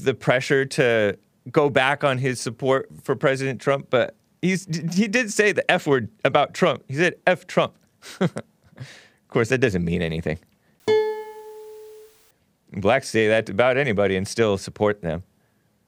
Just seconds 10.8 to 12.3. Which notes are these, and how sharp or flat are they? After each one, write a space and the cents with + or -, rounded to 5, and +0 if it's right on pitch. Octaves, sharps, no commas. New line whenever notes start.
A4 -35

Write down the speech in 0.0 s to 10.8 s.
the pressure to go back on his support for President Trump. But he's, he did say the F word about Trump. He said F Trump. of course, that doesn't mean anything.